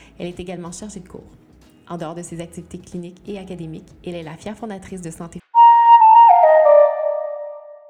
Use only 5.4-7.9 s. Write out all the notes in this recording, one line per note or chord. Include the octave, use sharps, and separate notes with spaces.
A#5
A5
A#5
F5
D#5
D5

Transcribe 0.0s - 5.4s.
elle est également chargée de cours. En dehors de ses activités cliniques et académiques, elle est la fière fondatrice de Santé